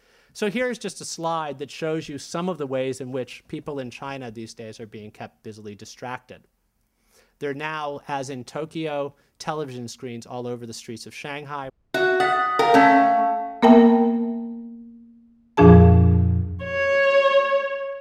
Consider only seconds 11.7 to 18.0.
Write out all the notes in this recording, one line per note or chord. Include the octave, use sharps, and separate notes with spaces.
F#4 E5
F#5 D#6 A6 B6
A4 A#4 F5 G5
A3 C#4
A#3 B3 A#4 E5 G5 A5
F2 A#2 F3 D4 G#4 A5
C#5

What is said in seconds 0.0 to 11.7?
So here's just a slide that shows you some of the ways in which people in China these days are being kept busily distracted. There are now, as in Tokyo, television screens all over the streets of Shanghai.